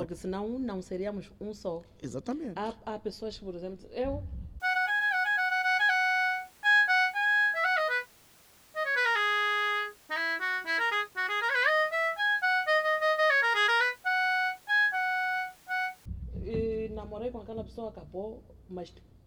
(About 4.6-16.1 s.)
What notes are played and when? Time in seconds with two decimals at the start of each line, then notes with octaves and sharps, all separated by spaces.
4.63 F#5
4.75 F#5
4.87 G#5
5.00 G#5
5.13 F#5
5.25 G#5
5.37 F#5
5.51 F#5
5.63 F#5
5.79 G#5
5.89 F#5
6.64 G#5
6.88 F#5
7.14 G#5
7.55 E5
7.64 F#5
7.77 D#5
7.89 B4
8.76 D#5
8.85 C#5
8.96 B4
9.05 A#4
9.15 G#4
10.10 D#4
10.16 E4
10.40 F#4
10.66 E4
10.79 A#4
10.91 G#4
11.16 F#4
11.29 G#4
11.42 A#4
11.49 C#5
11.55 B4
11.67 D#5
11.92 E5
12.17 G#5
12.42 F#5
12.67 D#5
12.84 D#5
13.01 D#5
13.18 D#5
13.30 C#5
13.42 A#4
13.55 G#4
13.68 A#4
13.80 B4
14.05 F#5
14.68 G#5
14.93 F#5
15.69 F#5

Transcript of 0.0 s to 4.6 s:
Porque senão não seríamos um só. Exatamente. Há, há pessoas que, por exemplo, eu